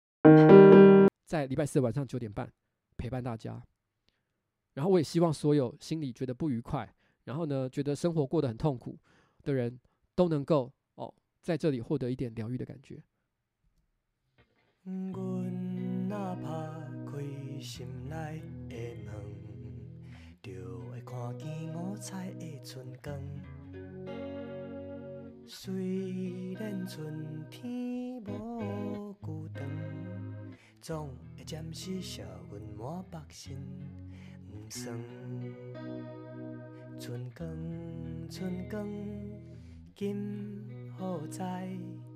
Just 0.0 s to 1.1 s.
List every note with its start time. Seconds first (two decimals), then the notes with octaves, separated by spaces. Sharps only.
0.25 D#3
0.49 G3
0.72 G3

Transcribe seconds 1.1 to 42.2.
在礼拜四晚上九点半陪伴大家，然后我也希望所有心里觉得不愉快，然后呢觉得生活过得很痛苦的人都能够哦在这里获得一点疗愈的感觉。总会暂时烧阮满腹心不酸。春光春光，今何在？